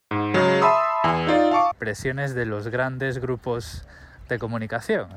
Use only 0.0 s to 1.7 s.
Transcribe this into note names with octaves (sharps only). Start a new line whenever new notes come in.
G#2
C#3 F#3 G#3
E5 A5 B5 C6 D#6 E6
E2 G#5
D#4 F4 D5
F5 A5 C#6 D6